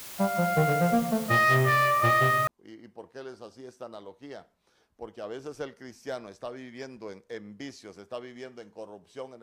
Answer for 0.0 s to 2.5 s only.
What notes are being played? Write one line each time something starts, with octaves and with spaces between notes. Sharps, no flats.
G3 F5
F3
D#3
D3
F3
A#3
A3
A#2 D#5
C3
D5
A#2 D#5
C3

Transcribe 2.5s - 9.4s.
¿Y, por qué les hacía esta analogía? Porque a veces el cristiano está viviendo en, en vicios, está viviendo en corrupción en